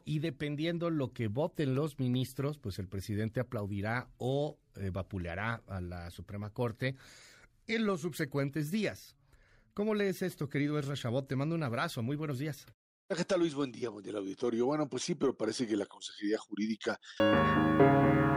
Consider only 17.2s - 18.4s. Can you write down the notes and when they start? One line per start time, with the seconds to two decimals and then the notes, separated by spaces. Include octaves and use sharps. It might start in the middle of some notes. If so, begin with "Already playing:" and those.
Already playing: G#2 C#5
17.33 D#2
17.56 D#2
17.80 C#3
18.02 D#2